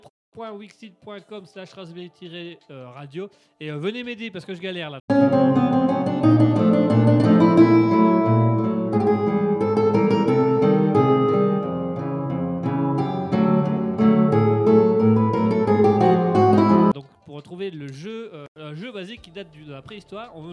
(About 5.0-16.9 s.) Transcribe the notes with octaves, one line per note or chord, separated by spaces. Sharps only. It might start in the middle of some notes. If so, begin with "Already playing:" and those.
C#4
C#3 F#3
C4
F2 B3
C4
C#3 F#3 C#4
D4
A#2 D#4
D4
F3 A3 D4
D4
A#2 D4
D4
D4
F3 A3 D#4
E4
A#2 E4
F#3 A3
A#2
A3
F#3
G#2 G#4
G4
G#4
E3 G3
G#2 A4
A4
E3 G3 A#4
A#4
C3 A4
D#3 G3
C3 G#4
D#3 G3
F2
C#3 E3
F2
C#3 E3
F#2 G4
D3 F#3 A3
F#2
D3 F#3 A3
A2 G#4
F#3 A3 A4
A2 A#4
B4
F#3 A3 A#4
A4
G#2 G#4
G4
F3 G#3 F#4
G#2 F#4
D#4
E4
F3 G#3